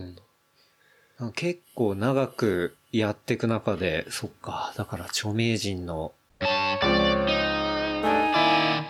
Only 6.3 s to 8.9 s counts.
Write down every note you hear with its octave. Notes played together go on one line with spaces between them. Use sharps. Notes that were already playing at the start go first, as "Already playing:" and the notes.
G2 C#5 A5
C#2 F3 C4 D5
D#4
G2 A3 D4 G#5
D#3 A#3 D#4 E4 D5